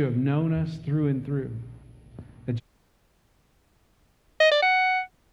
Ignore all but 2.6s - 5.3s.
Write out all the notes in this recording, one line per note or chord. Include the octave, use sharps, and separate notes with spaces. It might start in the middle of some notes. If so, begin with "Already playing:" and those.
D#5
D5
F#5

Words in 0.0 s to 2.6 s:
have known us through and through, that